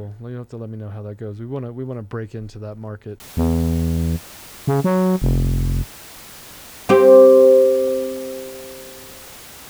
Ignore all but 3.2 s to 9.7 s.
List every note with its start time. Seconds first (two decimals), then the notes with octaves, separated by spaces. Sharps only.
3.37 E2
4.67 C#3
4.84 F#3
5.22 F1
6.89 C4 G4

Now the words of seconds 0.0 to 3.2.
cool. Well, you have to let me know how that goes. We want to we want to break into that market.